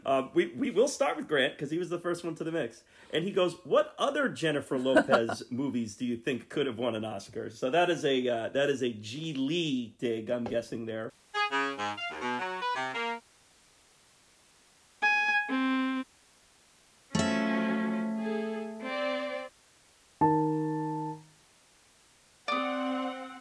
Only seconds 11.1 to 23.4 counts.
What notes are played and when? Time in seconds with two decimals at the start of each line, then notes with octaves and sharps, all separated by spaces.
11.34 G#4
11.52 C#3
11.78 G#2
11.98 F5
12.10 D#2
12.21 B2
12.39 F#3
12.62 B4
12.76 C3
12.94 A#3
15.02 G#5
15.50 C4
17.15 F3 F#3 A3 C#4 E5
18.17 G#4 A4
18.83 C4 D5
20.21 D#3 A5
22.48 C4 D5 F#5 D#6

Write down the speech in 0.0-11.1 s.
um, we we will start with Grant because he was the first one to the mix, and he goes, "What other Jennifer Lopez movies do you think could have won an Oscar?" So that is a uh, that is a Gigli dig, I'm guessing there